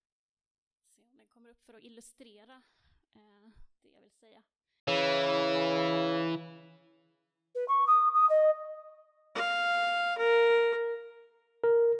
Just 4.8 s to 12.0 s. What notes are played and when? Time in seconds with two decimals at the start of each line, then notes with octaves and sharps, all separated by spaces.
4.88 C#3 E3
7.55 B4
7.68 C#6
7.87 D#6
8.14 D#6
8.29 D#5
9.35 F5
10.17 A#4
11.64 A#4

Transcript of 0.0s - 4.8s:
Se om den kommer upp för att illustrera eh, det jag vill säga.